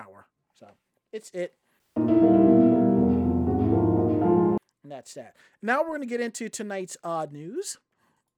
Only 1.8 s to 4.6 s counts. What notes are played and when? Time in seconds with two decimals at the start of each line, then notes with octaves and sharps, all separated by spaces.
1.96 A#2 D#4
2.08 E4
2.21 G3 A#3 D#4
2.34 E4
2.47 B2
2.71 G3 A#3
2.97 E2
3.21 C3 F3
3.47 G#2 F#4
3.63 E4
3.71 F3 A#3
3.80 D#4
3.97 A#2 D#4
4.22 F3 G#3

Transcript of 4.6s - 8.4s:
And that's that. Now we're going to get into tonight's odd news.